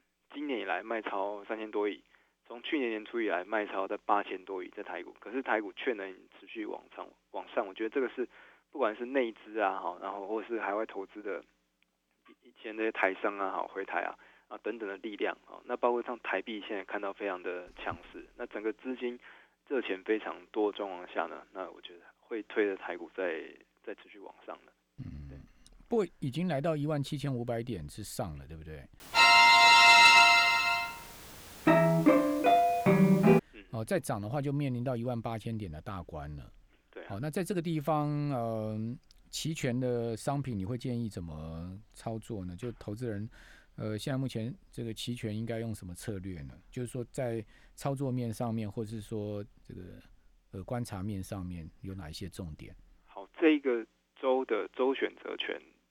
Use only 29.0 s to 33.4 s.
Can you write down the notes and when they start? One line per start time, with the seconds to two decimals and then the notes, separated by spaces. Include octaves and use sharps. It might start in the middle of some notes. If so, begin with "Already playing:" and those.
29.15 F5 A#5 C6 E6 F6
31.67 E2 E4 E5 A#5
32.06 D4 E4 C5
32.44 B4 F5
32.86 D#3 F#3 G3
33.23 E3 G#3 A#3 G4 B4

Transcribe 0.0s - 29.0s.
今年以来卖超三千多亿，从去年年初以来卖超在八千多亿在台股，可是台股却能持续往上往上。我觉得这个是不管是内资啊，好，然后或是海外投资的以前那些台商啊，好，回台啊啊等等的力量啊，那包括像台币现在看到非常的强势，那整个资金。热钱非常多状况下呢，那我觉得会推着台股在在持续往上的。已经来到一万七千五百点之上了，对不对？